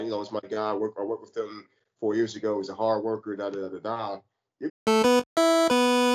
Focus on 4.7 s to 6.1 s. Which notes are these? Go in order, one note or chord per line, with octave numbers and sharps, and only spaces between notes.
A3 A4
B3 B4
E4 E5
B3 B4